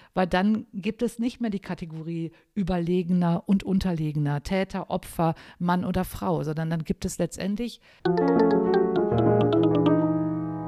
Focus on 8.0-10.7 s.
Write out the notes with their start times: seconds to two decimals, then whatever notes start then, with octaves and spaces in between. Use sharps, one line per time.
8.05 F3 F#4
8.17 A4
8.21 C#4
8.28 A#4
8.36 A3 A4
8.51 F#3 G#4
8.66 F#4
8.74 G4
8.81 F#4
8.96 G#3 F4
9.11 A#2
9.18 E4
9.26 G#3
9.41 G#3 D4
9.53 E4
9.56 E3
9.63 D#4
9.71 E3 D4
9.86 D4 D#4
10.01 D#4